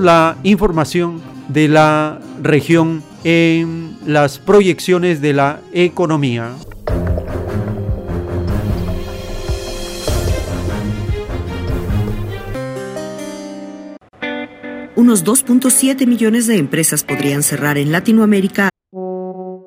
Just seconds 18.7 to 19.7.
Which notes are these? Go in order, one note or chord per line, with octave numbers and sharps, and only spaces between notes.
F#3
F#3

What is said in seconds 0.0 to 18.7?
la información de la región en las proyecciones de la economía. Unos 2.7 millones de empresas podrían cerrar en Latinoamérica